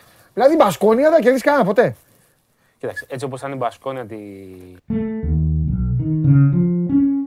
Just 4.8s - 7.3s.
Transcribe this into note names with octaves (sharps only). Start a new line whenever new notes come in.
A3
D#2
B1
D#3
C#3
F3
C#4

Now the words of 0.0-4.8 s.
Δηλαδή η Μπασκόνια δεν κερδίσει κανένα ποτέ. Κοίταξε, έτσι όπως ήταν η Μπασκόνια τη...